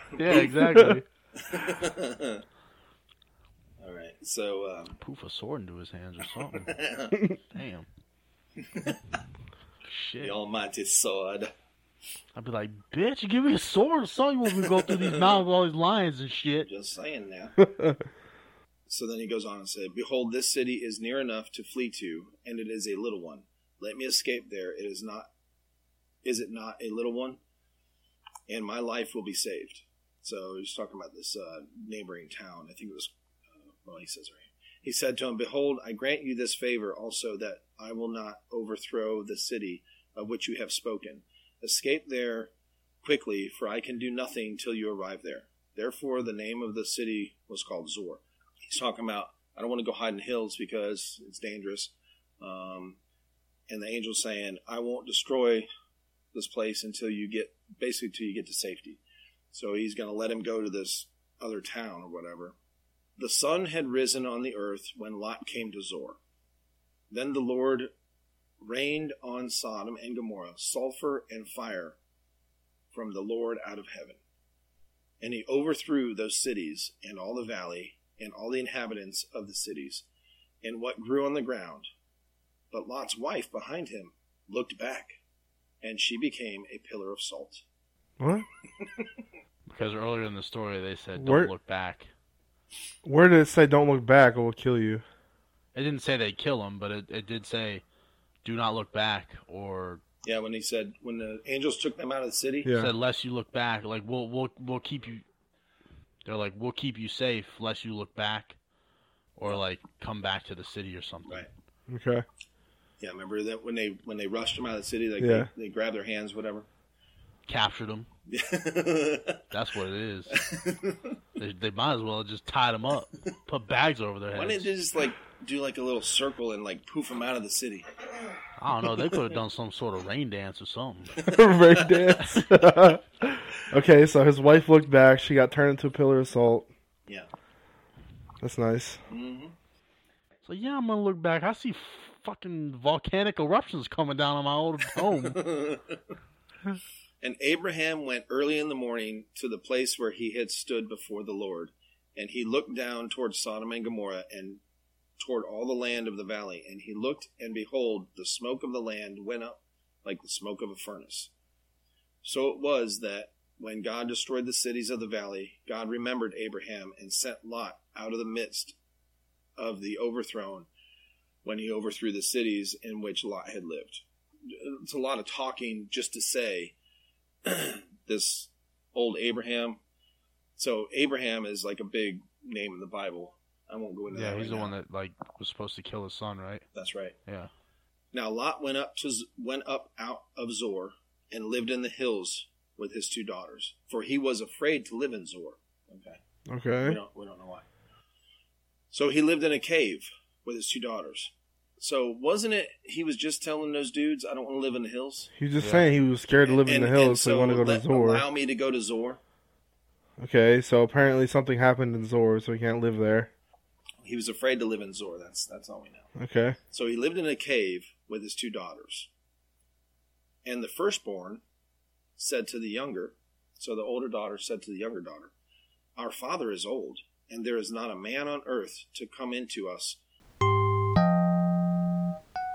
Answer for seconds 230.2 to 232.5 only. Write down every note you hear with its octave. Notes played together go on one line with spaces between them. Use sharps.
G#2 G4 C6
F3 D#5 G5
F#5